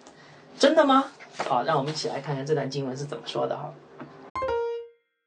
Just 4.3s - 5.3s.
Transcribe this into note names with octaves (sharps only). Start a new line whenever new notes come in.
C6
C5
A#4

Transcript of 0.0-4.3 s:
真的吗？好，让我们一起来看看这段经文是怎么说的哈。